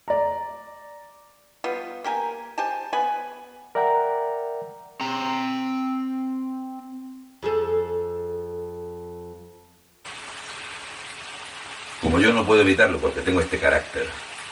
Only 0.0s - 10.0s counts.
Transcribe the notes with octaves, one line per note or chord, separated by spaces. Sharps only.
D5 A#5
G3 B3 F4
A#3 G4 A#4 G#5
G4 C5 G#5 A5
B3 G#5 B5
A#4 D5 E5 F#5 G5 A#5
C4 A#5
F2 G#4 A4